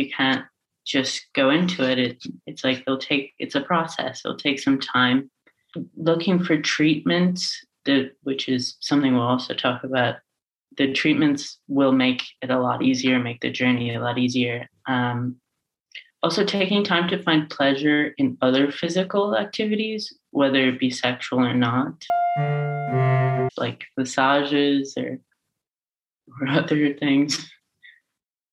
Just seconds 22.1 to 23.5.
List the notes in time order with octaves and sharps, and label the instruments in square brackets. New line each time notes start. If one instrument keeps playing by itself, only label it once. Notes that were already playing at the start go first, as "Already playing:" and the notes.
Already playing: [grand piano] F5
[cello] D3
C3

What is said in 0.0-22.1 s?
you can't just go into it. it it's like it'll take it's a process. It'll take some time. Looking for treatments, which is something we'll also talk about. The treatments will make it a lot easier, make the journey a lot easier. Um, also, taking time to find pleasure in other physical activities, whether it be sexual or not,